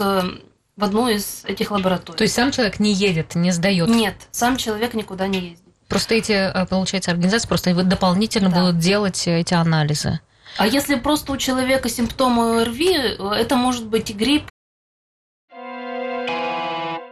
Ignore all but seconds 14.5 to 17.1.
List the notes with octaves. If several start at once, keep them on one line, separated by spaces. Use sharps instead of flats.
B3 C5 F5
E4 G#5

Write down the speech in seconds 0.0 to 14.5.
Э, в одну из этих лабораторий. То есть сам человек не едет, не сдает? Нет, сам человек никуда не ездит. Просто эти, э, получается, организации просто дополнительно да. будут делать эти анализы. А если просто у человека симптомы ОРВИ, это может быть и грипп,